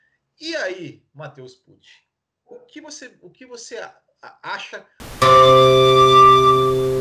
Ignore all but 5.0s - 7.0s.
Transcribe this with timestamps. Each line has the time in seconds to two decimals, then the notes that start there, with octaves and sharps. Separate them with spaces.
5.22 C3 D6